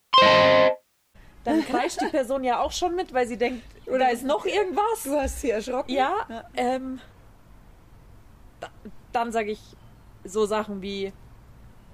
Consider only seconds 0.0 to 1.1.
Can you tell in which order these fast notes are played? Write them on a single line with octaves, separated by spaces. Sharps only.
C6 C5 D#5 A5